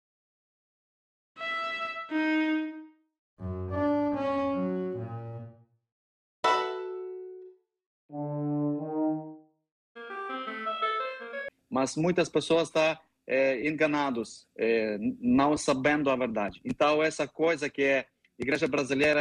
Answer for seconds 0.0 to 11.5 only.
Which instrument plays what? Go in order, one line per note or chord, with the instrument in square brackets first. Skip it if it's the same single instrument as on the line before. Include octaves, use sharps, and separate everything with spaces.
[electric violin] E5
D#4
[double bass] F#2
D4
C#4
F#3
A#2
[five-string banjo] F#4 A4 B4 E5
[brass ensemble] D3
D#3
[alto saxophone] A#3
G4
C4
A3
E5
A4
C5
A#3
C#5